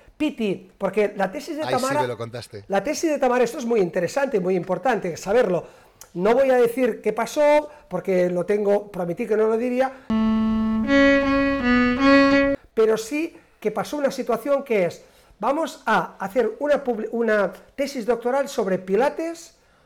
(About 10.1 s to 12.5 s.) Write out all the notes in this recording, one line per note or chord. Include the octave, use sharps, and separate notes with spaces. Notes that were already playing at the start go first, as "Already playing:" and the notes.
Already playing: A3
C#4
C#4
B3
C#4